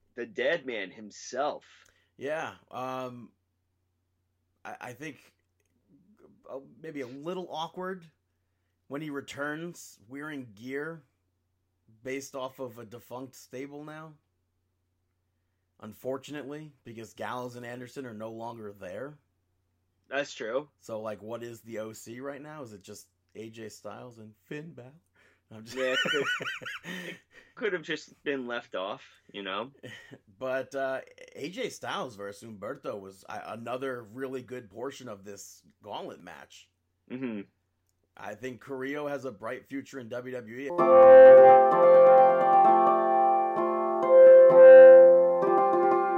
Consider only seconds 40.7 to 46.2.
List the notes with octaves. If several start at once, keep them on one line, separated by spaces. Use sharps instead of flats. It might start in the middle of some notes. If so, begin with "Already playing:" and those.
Already playing: F3
A3 C4 F4 D6
C5
G4
G4
A4
F3 A3 F4 D5
F5
G5
F5
G5
F5
D5
G5
A3 F4 G5
D5
A3 F4
C5
A4
F3 C4 F4
G3 F4 G4
F4
F4
G4
F4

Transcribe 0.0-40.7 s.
The dead man himself. Yeah, um, I, I think uh, maybe a little awkward when he returns wearing gear based off of a defunct stable now. Unfortunately, because Gallows and Anderson are no longer there. That's true. So, like, what is the OC right now? Is it just AJ Styles and Finn Balor? I'm just Yeah, it could, could have just been left off. You know. But uh, AJ Styles versus Humberto was another really good portion of this gauntlet match. hmm I think Carrillo has a bright future in WWE.